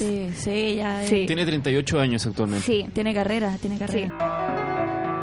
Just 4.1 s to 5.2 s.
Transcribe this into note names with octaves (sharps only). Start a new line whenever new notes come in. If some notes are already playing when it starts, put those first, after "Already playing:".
Already playing: A1
E3 E4
F#4
C#3
G#4
F#4
A2 E4
F#4
E3